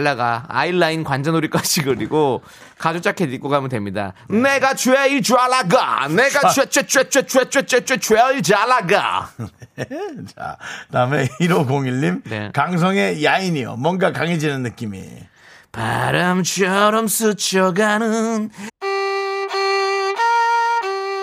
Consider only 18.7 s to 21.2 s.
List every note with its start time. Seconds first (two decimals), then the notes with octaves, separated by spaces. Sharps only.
18.83 G4
19.49 G4
20.17 A#4
20.83 G4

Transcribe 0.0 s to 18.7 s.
나가. 아이라인 관자놀이까지 그리고 가죽 자켓 입고 가면 됩니다. 네. 내가 제일 잘 나가. 내가 쬐쬐쬐쬐쬐쬐쬐 제일 잘 나가. 네. 자 다음에 1501님. 네. 강성의 야인이요. 뭔가 강해지는 느낌이. 바람처럼 스쳐가는